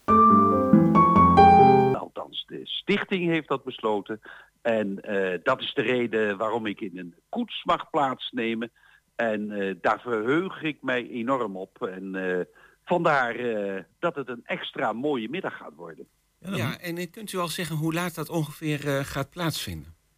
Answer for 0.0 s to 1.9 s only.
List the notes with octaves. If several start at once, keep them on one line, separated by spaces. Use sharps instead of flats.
A3 D6
G2
C4
E3
F3 C#6
F2 C#6
G#3 G5
C3